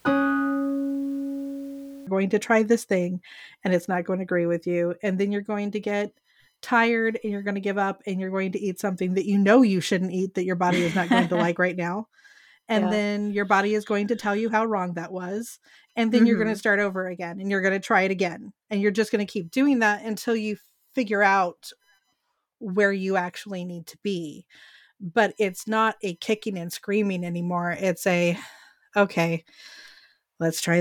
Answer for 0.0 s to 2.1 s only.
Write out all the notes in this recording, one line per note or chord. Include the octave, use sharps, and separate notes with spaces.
C#4 D#6 F#6